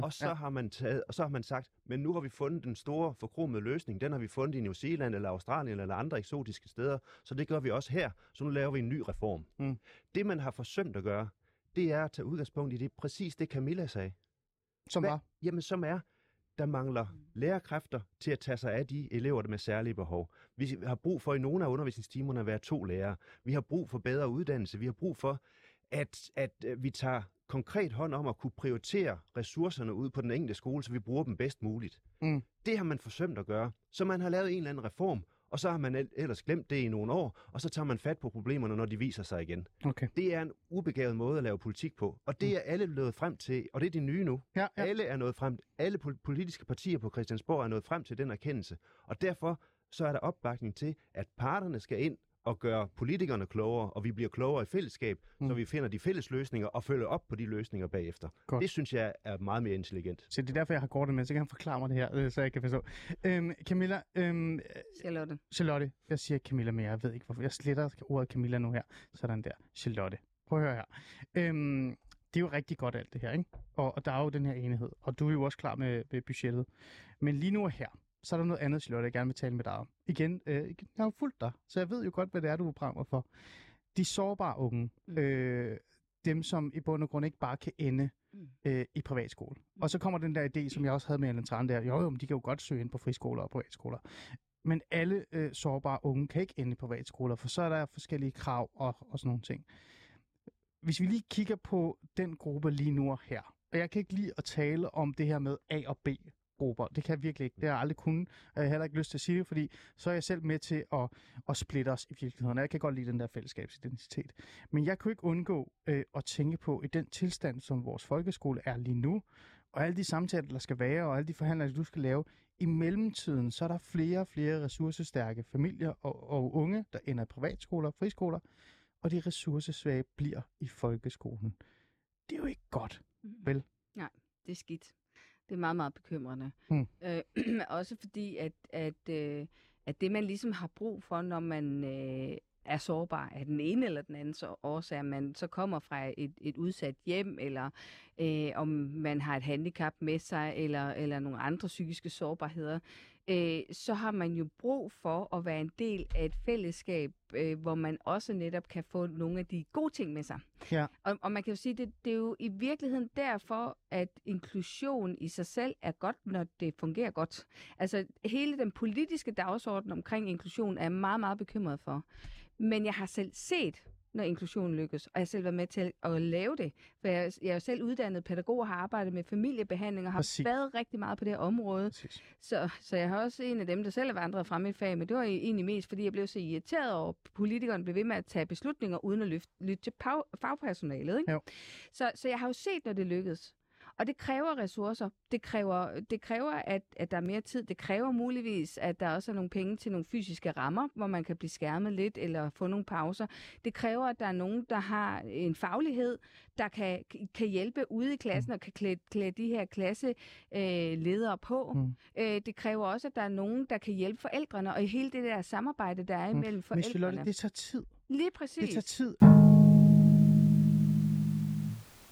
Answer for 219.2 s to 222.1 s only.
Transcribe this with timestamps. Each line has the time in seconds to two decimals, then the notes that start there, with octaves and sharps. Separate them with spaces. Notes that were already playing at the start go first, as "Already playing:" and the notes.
219.22 A2 D#3 G#3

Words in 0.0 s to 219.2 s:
Og så, ja. har man taget, og så har man sagt, men nu har vi fundet den store forkromede løsning. Den har vi fundet i New Zealand eller Australien eller andre eksotiske steder. Så det gør vi også her. Så nu laver vi en ny reform. Mm. Det, man har forsømt at gøre, det er at tage udgangspunkt i det præcis det, Camilla sagde. Som Hvad- var. Jamen, som er, der mangler lærerkræfter til at tage sig af de elever, der med særlige behov. Vi har brug for i nogle af undervisningstimerne at være to lærere. Vi har brug for bedre uddannelse. Vi har brug for, at, at øh, vi tager konkret hånd om at kunne prioritere ressourcerne ud på den enkelte skole, så vi bruger dem bedst muligt. Mm. Det har man forsømt at gøre. Så man har lavet en eller anden reform, og så har man el- ellers glemt det i nogle år, og så tager man fat på problemerne, når de viser sig igen. Okay. Det er en ubegavet måde at lave politik på, og det er alle nået frem til, og det er det nye nu. Ja, ja. Alle er nået frem, alle pol- politiske partier på Christiansborg er nået frem til den erkendelse, og derfor så er der opbakning til, at parterne skal ind og gøre politikerne klogere, og vi bliver klogere i fællesskab, mm. så vi finder de fælles løsninger og følger op på de løsninger bagefter. Godt. Det synes jeg er meget mere intelligent. Så det er derfor, jeg har Gordon med, så kan han forklare mig det her, øh, så jeg kan forstå. Øhm, Camilla, øhm, Charlotte. Charlotte, jeg siger Camilla mere, jeg ved ikke hvorfor. Jeg sletter ordet Camilla nu her. Sådan der. Charlotte. Prøv at høre her. Øhm, det er jo rigtig godt alt det her, ikke? Og, og der er jo den her enighed, og du er jo også klar med, med budgettet. Men lige nu her, så er der noget andet, Charlotte, jeg gerne vil tale med dig om. Igen, øh, jeg har jo fulgt dig, så jeg ved jo godt, hvad det er, du brænder for. De sårbare unge, øh, dem som i bund og grund ikke bare kan ende Mm. øh, i privatskole. Og så kommer den der idé, som jeg også havde med Ellen Tran der, jo, jo, men de kan jo godt søge ind på friskoler og privatskoler. Men alle øh, sårbare unge kan ikke ende i privatskoler, for så er der forskellige krav og, og sådan nogle ting. Hvis vi lige kigger på den gruppe lige nu og her, og jeg kan ikke lide at tale om det her med A og B grupper. Det kan jeg virkelig ikke. Det har jeg aldrig kunnet. Jeg har heller ikke lyst til at sige det, fordi så er jeg selv med til at, at splitte os i virkeligheden. Jeg kan godt lide den der fællesskabsidentitet. Men jeg kunne ikke undgå øh, at tænke på, i den tilstand, som vores folkeskole er lige nu, og alle de samtaler, der skal være, og alle de forhandlinger, du skal lave, i mellemtiden, så er der flere og flere ressourcestærke familier og, og unge, der ender i privatskoler og friskoler, og de ressourcesvage bliver i folkeskolen. Det er jo ikke godt, vel? Det er skidt. Det er meget, meget bekymrende. Mm. Øh, også fordi, at, at, øh, at det, man ligesom har brug for, når man øh, er sårbar af den ene eller den anden så årsag, at man så kommer fra et, et udsat hjem, eller øh, om man har et handicap med sig, eller, eller nogle andre psykiske sårbarheder, øh, så har man jo brug for at være en del af et fællesskab, øh, hvor man også netop kan få nogle af de gode ting med sig. Ja. Og, og man kan jo sige, det, det er jo i virkeligheden derfor, at inklusion i sig selv er godt, når det fungerer godt. Altså hele den politiske dagsorden omkring inklusion er jeg meget, meget bekymret for. Men jeg har selv set når inklusion lykkes. Og jeg har selv været med til at lave det. For jeg, jeg er jo selv uddannet pædagog og har arbejdet med familiebehandling og har Præcis. været rigtig meget på det her område. Præcis. Så, så jeg har også en af dem, der selv er vandret frem i fag, men det var egentlig mest, fordi jeg blev så irriteret over, at politikerne blev ved med at tage beslutninger, uden at lytte, til fagpersonalet. Ikke? Jo. Så, så jeg har jo set, når det lykkedes. Og det kræver ressourcer. Det kræver, det kræver at, at der er mere tid. Det kræver muligvis, at der også er nogle penge til nogle fysiske rammer, hvor man kan blive skærmet lidt eller få nogle pauser. Det kræver, at der er nogen, der har en faglighed, der kan, kan hjælpe ude i klassen og kan klæde, klæde de her klasseledere øh, på. Mm. Øh, det kræver også, at der er nogen, der kan hjælpe forældrene, og i hele det der samarbejde, der er imellem Men forældrene. Charlotte, det tager tid. Lige Det præcis. tager tid.